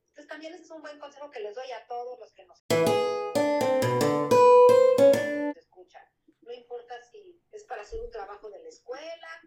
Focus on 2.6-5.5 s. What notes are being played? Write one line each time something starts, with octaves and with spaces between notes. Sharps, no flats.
E3
G#4
D4
C4
B2
D3
B4
C5
C#4
D4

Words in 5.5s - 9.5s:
escuchan. No importa si es para hacer un trabajo de la escuela